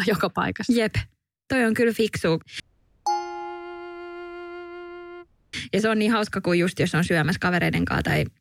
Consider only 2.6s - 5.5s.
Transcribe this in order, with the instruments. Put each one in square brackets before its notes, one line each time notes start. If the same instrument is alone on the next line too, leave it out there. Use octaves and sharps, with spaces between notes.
[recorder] F4 [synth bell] G#5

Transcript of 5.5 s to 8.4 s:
Ja se on niin hauska, kun just jos on syömässä kavereiden kanssa tai